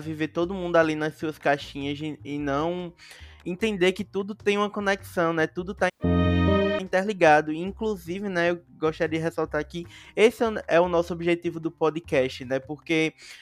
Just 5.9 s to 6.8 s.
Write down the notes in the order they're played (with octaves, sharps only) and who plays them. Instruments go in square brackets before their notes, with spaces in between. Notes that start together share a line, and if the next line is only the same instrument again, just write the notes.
[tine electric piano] F2 [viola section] D#4 D#5
[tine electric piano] F2
G3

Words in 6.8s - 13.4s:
interligado. Inclusive, né, eu gostaria de ressaltar que esse é o nosso objetivo do podcast, né? Porque